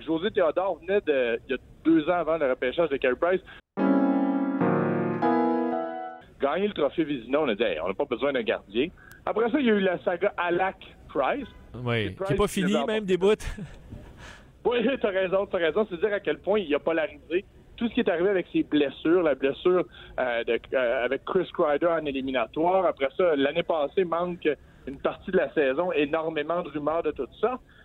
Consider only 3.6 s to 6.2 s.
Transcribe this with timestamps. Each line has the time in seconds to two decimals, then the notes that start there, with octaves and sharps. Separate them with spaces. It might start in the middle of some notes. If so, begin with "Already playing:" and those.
3.77 G3 A#3 C4 C#4 E4
4.61 A#2 D#3 F3 F#3
5.22 B3 E4 A#4 F5 G#5
5.72 E5 F#5